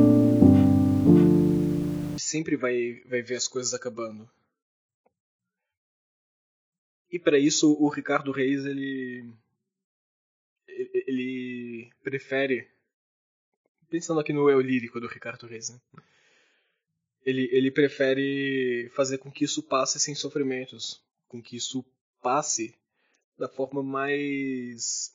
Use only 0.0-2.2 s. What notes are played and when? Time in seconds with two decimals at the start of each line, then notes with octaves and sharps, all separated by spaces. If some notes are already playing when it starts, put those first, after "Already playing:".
Already playing: A#2 A3 C4 D4
0.41 G2 D3 G3 C4
1.05 D3 F3 A3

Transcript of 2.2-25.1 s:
sempre vai, vai ver as coisas acabando. E para isso o Ricardo Reis ele. Ele prefere. Pensando aqui no eu lírico do Ricardo Reis, né? Ele, ele prefere fazer com que isso passe sem sofrimentos, com que isso passe da forma mais